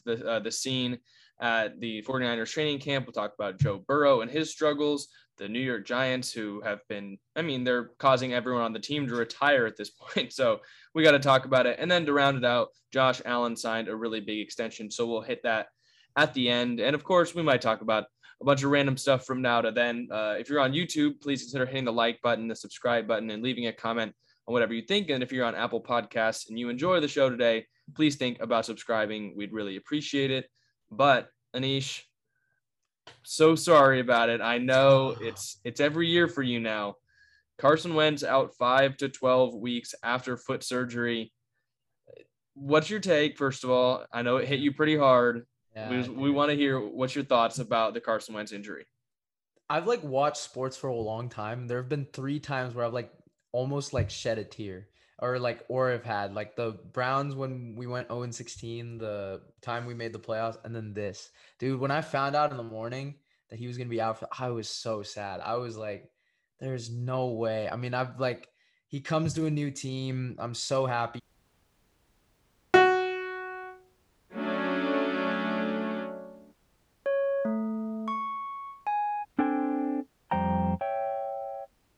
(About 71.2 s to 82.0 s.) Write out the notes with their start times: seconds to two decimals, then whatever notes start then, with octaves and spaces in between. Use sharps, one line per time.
72.74 F#4
74.33 F#3 A3 C#4 D4
77.06 C#5
77.45 A3
78.08 C#6
78.87 G#5
79.39 C4 D4 A4 C5 G5 G#5
80.31 F2 G3 C5 G5 A#5
80.81 C#5 E5 G5